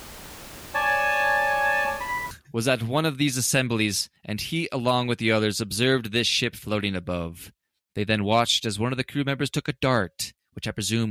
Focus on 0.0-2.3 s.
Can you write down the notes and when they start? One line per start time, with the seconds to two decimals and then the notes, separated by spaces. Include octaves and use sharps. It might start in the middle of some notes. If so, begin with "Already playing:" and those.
0.74 C#5 D5 G#5 A5
2.00 B5